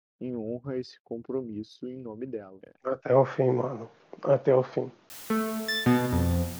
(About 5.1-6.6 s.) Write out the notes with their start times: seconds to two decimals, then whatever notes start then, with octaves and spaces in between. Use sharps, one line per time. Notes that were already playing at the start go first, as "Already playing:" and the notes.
5.30 A3
5.68 A6
5.86 B2
6.12 F2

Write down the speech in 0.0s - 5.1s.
em honra a esse compromisso em nome dela. Até o fim, mano. Até o fim.